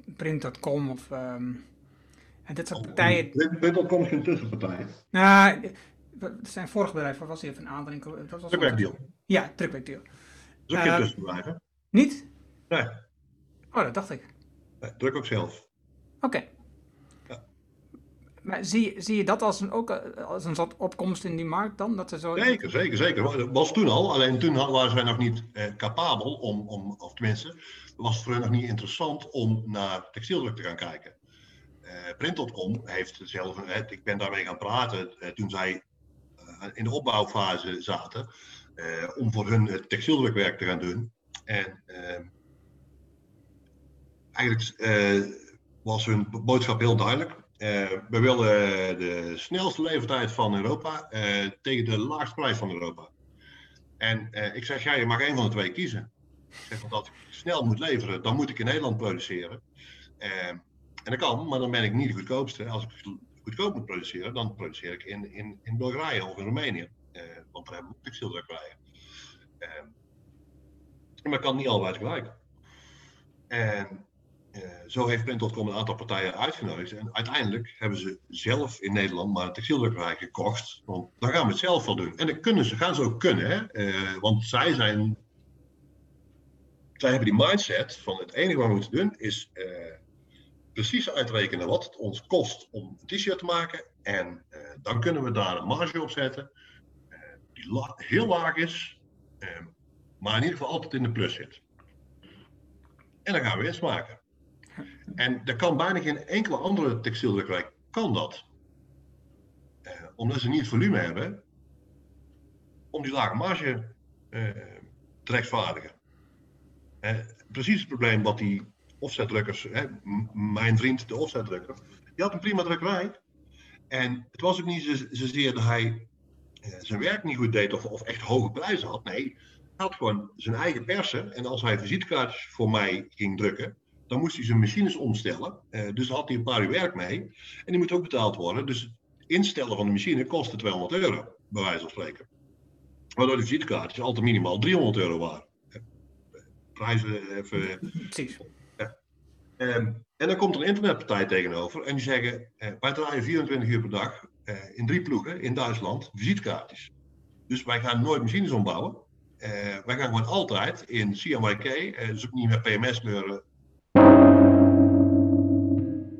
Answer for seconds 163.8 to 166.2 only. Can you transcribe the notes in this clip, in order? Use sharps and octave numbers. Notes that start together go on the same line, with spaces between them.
G2 C4 C#4 D#4 E4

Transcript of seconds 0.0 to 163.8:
Print.com of um, en dit soort partijen. Print.com is geen tussenpartij. Nou, het zijn vorige bedrijven, wat was hier een aantal? Drukwerkdeal. Ja, drukwerkdeal. Dat is ook geen tussenbedrijf, hè? Niet? Nee. Oh, dat dacht ik. Nee, druk ook zelf. Oké. Okay. Maar zie, zie je dat als een, ook als een soort opkomst in die markt dan? Dat er zo... Zeker, zeker, zeker. Was toen al. Alleen toen waren zij nog niet eh, capabel om, om, of tenminste, was het voor hen nog niet interessant om naar textieldruk te gaan kijken. Uh, Print.com heeft zelf, eh, ik ben daarmee gaan praten eh, toen zij eh, in de opbouwfase zaten, eh, om voor hun textieldrukwerk te gaan doen. En eigenlijk was hun boodschap heel duidelijk uh, we willen de snelste levertijd van Europa uh, tegen de laagste prijs van Europa. En uh, ik zeg, ja, je mag één van de twee kiezen. Ik zeg, want ik snel moet leveren, dan moet ik in Nederland produceren. en dat kan, maar dan ben ik niet de goedkoopste. Als ik goedkoop moet produceren, dan produceer ik in, in, in Bulgarije of in Roemenië. want daar hebben we textieldrukkerijen. maar ik kan niet altijd gelijk. En zo heeft Print.com een aantal partijen uitgenodigd. En uiteindelijk hebben ze zelf in Nederland maar een textieldrukkerij gekocht. Want dan gaan we het zelf wel doen. En dat kunnen ze, gaan ze ook kunnen. Hè? Uh, want zij zijn. Zij hebben die mindset van het enige wat we moeten doen is uh, precies uitrekenen wat het ons kost om een t-shirt te maken. En dan kunnen we daar een marge op zetten. die heel laag is. maar in ieder geval altijd in de plus zit. En dan gaan we winst maken. En er kan bijna geen enkele andere textieldrukkerij kan dat. omdat ze niet het volume hebben om die lage marge te rechtvaardigen. precies het probleem wat die offsetdrukkers, mijn vriend de offsetdrukker, die had een prima drukkerij. En het was ook niet zozeer dat hij eh, zijn werk niet goed deed of, of echt hoge prijzen had. Nee, hij had gewoon zijn eigen persen. En als hij visitekaartjes voor mij ging drukken, dan moest hij zijn machines omstellen. Uh, dus had hij een paar uur werk mee. En die moet ook betaald worden. Dus instellen van de machine kostte 200 euro, bij wijze van spreken. Waardoor de visitekaartjes altijd minimaal 300 euro waren. Prijzen even. Precies. Ehm, en dan komt er een internetpartij tegenover en die zeggen: eh, wij draaien 24 uur per dag eh, in drie ploegen in Duitsland visitekaartjes. Dus wij gaan nooit machines ombouwen. Uh, wij gaan gewoon altijd in CMYK, dus ook niet met PMS-kleuren,